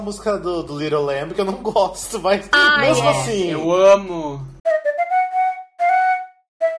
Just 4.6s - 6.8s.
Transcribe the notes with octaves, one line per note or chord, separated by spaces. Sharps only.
E5
D#5
D5
F5
F#5
F#5
F5
F#5
E5